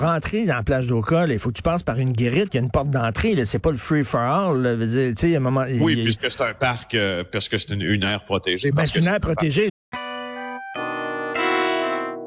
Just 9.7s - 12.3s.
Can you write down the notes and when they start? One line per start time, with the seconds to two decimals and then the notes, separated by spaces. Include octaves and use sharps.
9.93 B3 B4 D5
10.36 G5
10.76 B2 D#3 D4 D#5 C6
11.35 C4 E4 F#4 E5 F5
11.81 C4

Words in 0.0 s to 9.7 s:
rentrer dans la plage d'Oka, il faut que tu passes par une guérite, il y a une porte d'entrée, c'est pas le free for all. un moment, oui, puisque c'est un parc, euh, parce que c'est une, une, aire protégée. Ben, c'est une aire protégée,